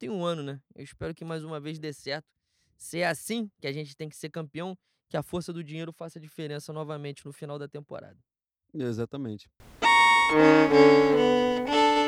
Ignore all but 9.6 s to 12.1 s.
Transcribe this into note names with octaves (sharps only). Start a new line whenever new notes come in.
A#5 C#6
D#3 C#4
D3 C#4
B3
D4 A4